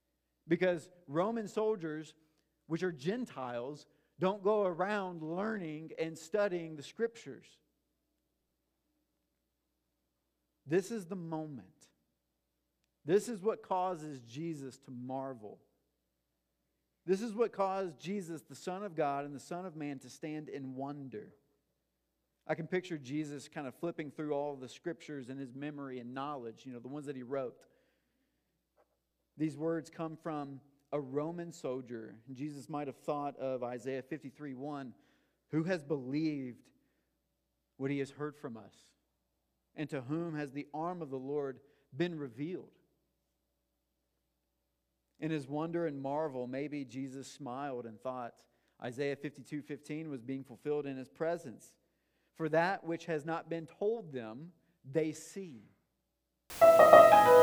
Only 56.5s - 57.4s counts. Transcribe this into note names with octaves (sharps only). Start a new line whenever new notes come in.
E5
D#5
D#5
E5
G#5
B4